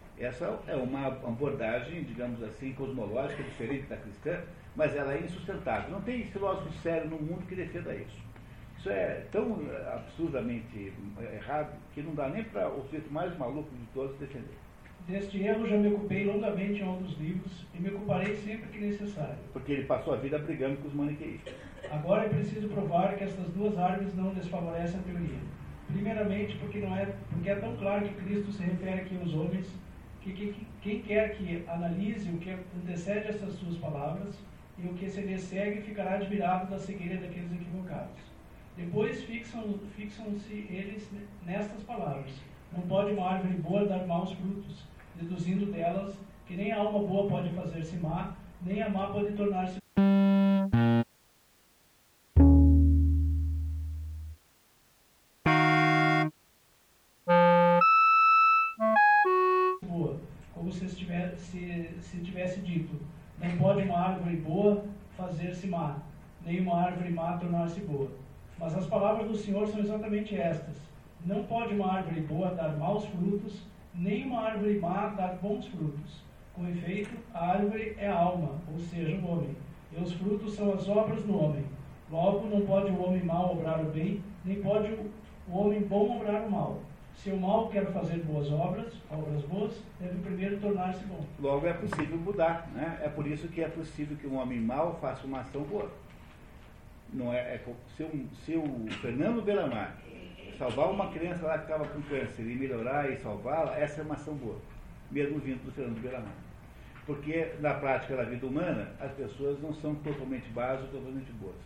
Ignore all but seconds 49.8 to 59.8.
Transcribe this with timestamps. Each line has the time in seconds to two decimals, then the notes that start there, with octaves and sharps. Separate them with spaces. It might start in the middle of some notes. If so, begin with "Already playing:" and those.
49.97 G3
50.73 A#2
52.36 D#2 C#4
55.46 D#3 F#4 F5
57.29 F3
57.81 E6
58.80 A3
58.96 G#5
59.25 F#4